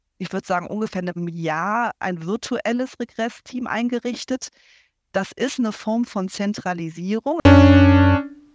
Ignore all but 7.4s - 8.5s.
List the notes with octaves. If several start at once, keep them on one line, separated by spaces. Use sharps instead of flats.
F#2 C#4 D4